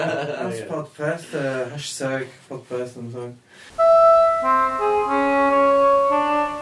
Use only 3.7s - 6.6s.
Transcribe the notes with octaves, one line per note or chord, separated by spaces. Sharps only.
E5
C4
G#4
C#4
C#5
D4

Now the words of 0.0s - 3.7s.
At podpeth, uh, hashtag podpeth, yn ddod.